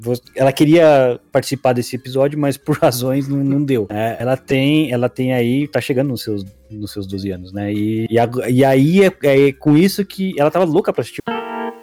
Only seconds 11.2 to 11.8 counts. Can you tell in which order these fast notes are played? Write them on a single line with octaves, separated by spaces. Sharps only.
A#3 A4 G4 A#4 E4